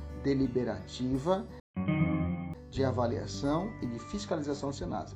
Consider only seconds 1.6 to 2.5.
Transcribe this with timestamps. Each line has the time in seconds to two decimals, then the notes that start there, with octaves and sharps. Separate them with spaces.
1.77 F#2
1.88 D#3
1.99 F2